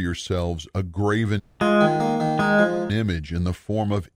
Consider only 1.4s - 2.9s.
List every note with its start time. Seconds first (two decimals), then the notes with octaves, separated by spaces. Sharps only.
1.61 G#3 F4
1.81 D#3
2.00 A#3
2.20 D#3
2.39 G#3 D#4
2.59 F3